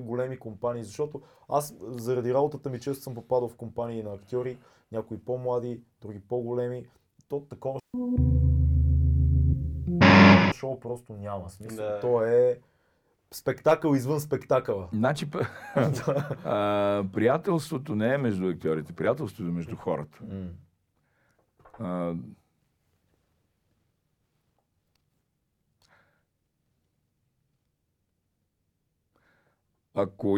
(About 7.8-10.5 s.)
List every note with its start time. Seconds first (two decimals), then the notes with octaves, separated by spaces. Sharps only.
7.94 B3
8.17 D#2 C3
9.87 F3
10.01 G2 C#4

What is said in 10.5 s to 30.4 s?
шоу просто няма. Смисъл, Да. то е спектакъл извън спектакъла. Значи, а, приятелството не е между актьорите, приятелството е между хората. М. А, ако